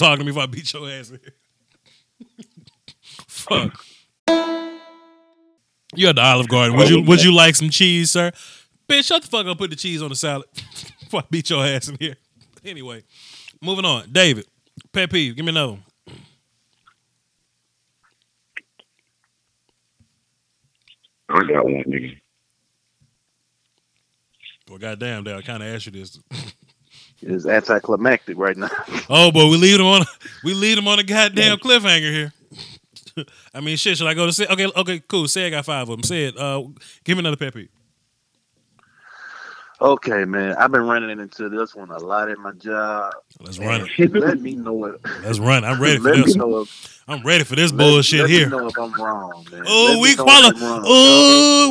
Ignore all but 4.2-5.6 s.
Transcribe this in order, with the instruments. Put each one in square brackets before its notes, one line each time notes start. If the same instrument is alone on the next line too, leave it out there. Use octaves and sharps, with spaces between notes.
[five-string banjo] E4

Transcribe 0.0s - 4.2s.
talking to me before I beat your ass. in here. fuck.